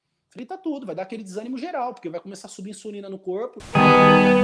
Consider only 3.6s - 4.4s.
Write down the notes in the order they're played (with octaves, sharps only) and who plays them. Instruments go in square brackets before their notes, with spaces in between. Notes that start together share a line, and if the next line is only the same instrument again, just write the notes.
[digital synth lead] D#3 [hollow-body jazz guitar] G3 A5 [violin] B3 [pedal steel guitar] G#4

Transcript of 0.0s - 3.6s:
Frita tudo, vai dar aquele desânimo geral, porque vai começar a subir insulina no corpo